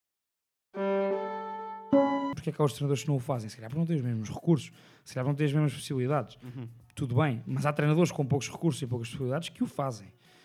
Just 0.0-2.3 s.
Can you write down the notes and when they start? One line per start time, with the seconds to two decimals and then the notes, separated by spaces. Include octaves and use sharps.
0.76 G3
1.14 A4
1.93 C#4 B5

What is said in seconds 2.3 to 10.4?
Porque é que há os treinadores que não o fazem? Se calhar porque não têm os mesmos recursos. Se calhar porque não têm as mesmas possibilidades. Tudo bem. Mas há treinadores com poucos recursos e poucas possibilidades que o fazem.